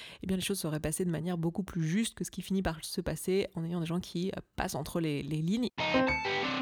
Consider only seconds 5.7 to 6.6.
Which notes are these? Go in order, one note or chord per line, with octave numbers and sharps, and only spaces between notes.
F2 D#4
C4
A5 C#7
B3 G4
C4 D4